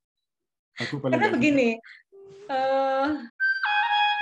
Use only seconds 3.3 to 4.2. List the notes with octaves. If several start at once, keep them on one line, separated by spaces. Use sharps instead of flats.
G6
G#5
A#5
G#5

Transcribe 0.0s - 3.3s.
Aku paling Karena suka. begini, eh